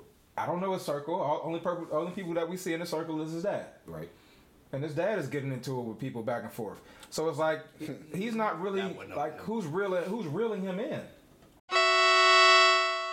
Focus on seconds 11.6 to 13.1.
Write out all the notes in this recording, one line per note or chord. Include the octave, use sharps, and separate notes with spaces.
F#4 E5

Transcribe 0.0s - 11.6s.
I don't know a circle. All, only purpose, only people that we see in the circle is his dad. Right. And his dad is getting into it with people back and forth. So it's like he's not really That like no. who's reeling who's reeling him in.